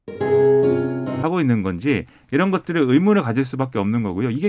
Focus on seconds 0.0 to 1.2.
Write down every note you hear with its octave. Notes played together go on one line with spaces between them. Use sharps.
A#4
C3 G#4
C#4 F4
C3 D#4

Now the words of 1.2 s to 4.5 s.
하고 있는 건지 이런 것들에 의문을 가질 수밖에 없는 거고요. 이게